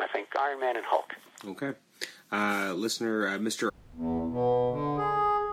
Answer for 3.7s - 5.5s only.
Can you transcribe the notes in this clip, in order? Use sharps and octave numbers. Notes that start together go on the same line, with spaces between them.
E2
B2
D3
G#4